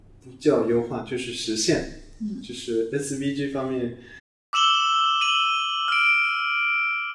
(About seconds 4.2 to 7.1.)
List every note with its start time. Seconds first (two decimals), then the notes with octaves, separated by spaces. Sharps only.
4.53 D6 E6 E7 F#7 G7
5.21 D#7 F#7 G7
5.88 F6 D7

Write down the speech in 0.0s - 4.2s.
不叫优化，就是实现，嗯就是 SVG 方面，